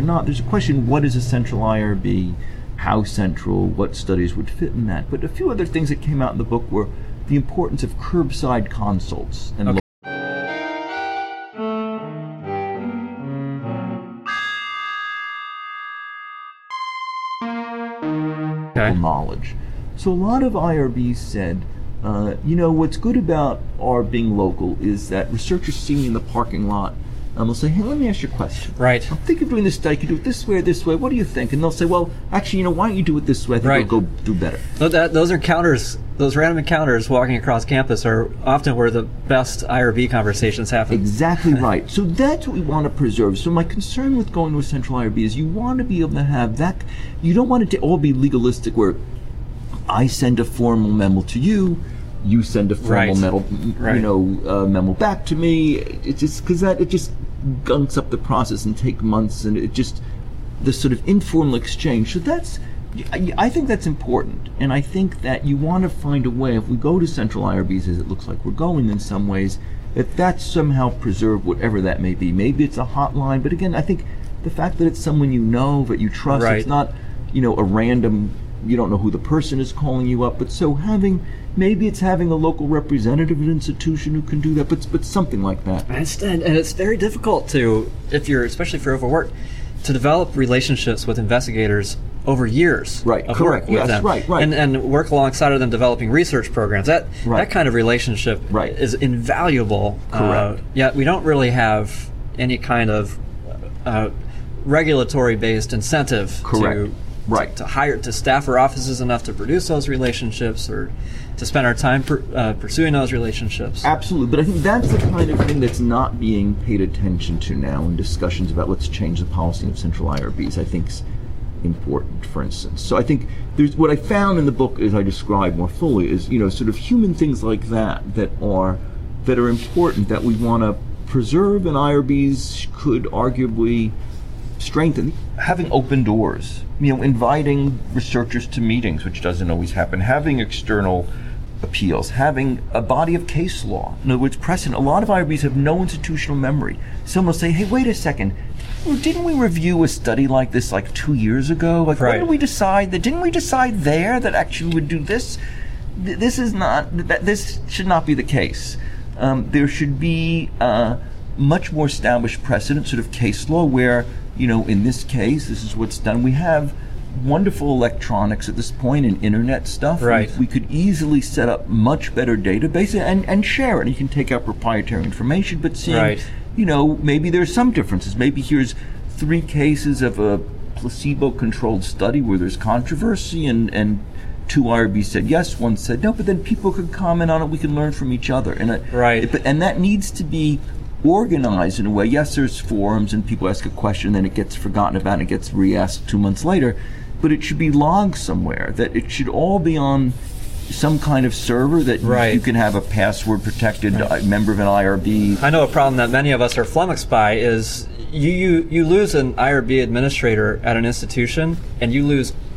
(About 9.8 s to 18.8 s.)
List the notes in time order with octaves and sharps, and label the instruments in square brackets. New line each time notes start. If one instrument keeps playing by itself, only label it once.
[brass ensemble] B1 F#2 C#3 [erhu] G5
[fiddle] D#4 F5 [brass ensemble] E4 A#4
[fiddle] G4 [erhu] F#5
[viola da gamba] A3
D#3
G2 G4
A#3 B3
C#3
A#2 F#3 C4
[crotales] D6 D#6 G6 G#6 C7
[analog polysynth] C6
A#3
D#3